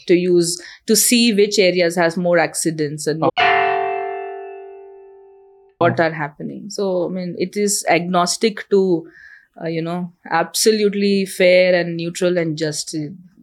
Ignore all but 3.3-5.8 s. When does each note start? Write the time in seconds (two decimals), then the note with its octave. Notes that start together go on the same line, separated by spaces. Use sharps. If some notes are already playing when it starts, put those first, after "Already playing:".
3.38 G4 A4 F5 F#5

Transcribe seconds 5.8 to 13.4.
what are happening so i mean it is agnostic to uh, you know absolutely fair and neutral and just it